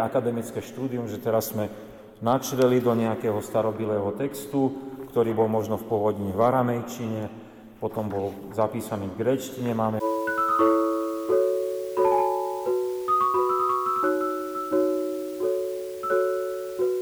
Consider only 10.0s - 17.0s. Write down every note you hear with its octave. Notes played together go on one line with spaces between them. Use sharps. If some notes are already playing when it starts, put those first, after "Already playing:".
Already playing: E4 A4 C#5 B5
F#6
E6
D#6
E4 A4 C#5 C#6
F#4 A4 C#5
F#4 A4 C#5 B5
A5
G#5
A5
F#4 B4
D#6
C#6
F#4 B4 B5
E6
D#6
C#6
E6
E6
D#4 F#4 C#5 F#6
E6
E6
D#4 F#4 C#5
F#4 A4 C#5
E6
F#4 A4 C#5 F#6
F#4 B4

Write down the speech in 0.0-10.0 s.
akademické štúdium, že teraz sme načreli do nejakého starobilého textu, ktorý bol možno v pôvodní v aramejčine, potom bol zapísaný v grečtine, máme